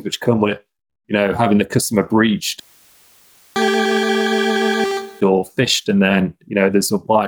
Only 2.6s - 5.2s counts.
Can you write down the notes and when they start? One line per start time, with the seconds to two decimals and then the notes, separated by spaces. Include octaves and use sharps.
3.56 A3 G4 G5 G#6